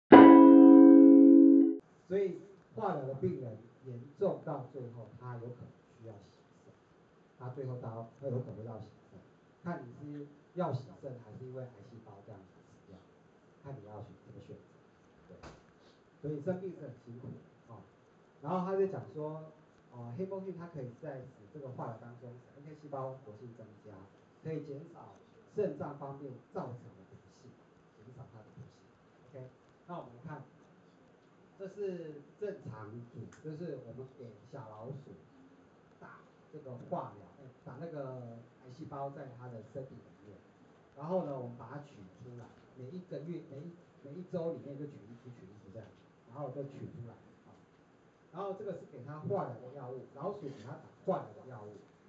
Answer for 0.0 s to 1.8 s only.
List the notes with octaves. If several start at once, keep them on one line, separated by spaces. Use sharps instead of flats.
C#4 E4 G#4 C5 F#5 B5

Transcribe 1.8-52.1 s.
所以化疗的病人严重到最后，他有可能需要洗肾。他最后到他有可能要洗肾，看你是要洗肾还是因为癌细胞这样子死掉。看你要选怎么选择，对，所以生病是很辛苦的啊、哦。然后他就讲说，哦，黑蜂菌它可以在使这个化疗当中使，NK 细胞活性增加，可以减少肾脏方面造成的毒性，减少它的毒性。OK，那我们看，这是正常组，就是我们给小老鼠打这个化疗，打那个癌细胞在它的身体里面。然后呢，我们把它取出来，每一个月、每一每一周里面就取一次、取一次这样，然后就取出来。然后这个是给它化疗的药物，老鼠给它打化疗的药物。